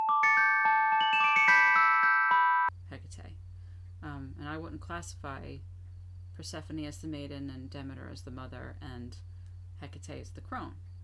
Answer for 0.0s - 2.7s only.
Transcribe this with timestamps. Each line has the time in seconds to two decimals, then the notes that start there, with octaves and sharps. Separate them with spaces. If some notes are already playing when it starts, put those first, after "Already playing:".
Already playing: A5
0.09 D6
0.23 A6 C#7
0.37 G6
0.65 A5
0.92 A5
1.01 F#7
1.13 E7
1.20 D6 D7
1.36 C#7
1.48 B5 G6 B6
1.76 E6
2.03 G6
2.31 B5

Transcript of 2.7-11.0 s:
Hecate. Um, and I wouldn't classify Persephone as the maiden and Demeter as the mother and Hecate as the crone.